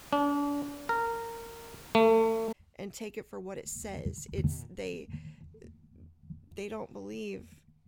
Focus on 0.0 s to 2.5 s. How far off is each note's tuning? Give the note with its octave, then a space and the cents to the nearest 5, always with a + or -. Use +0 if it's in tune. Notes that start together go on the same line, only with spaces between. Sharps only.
D4 -35
A#4 -15
A3 +35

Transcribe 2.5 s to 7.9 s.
and take it for what it says. It's they they don't believe,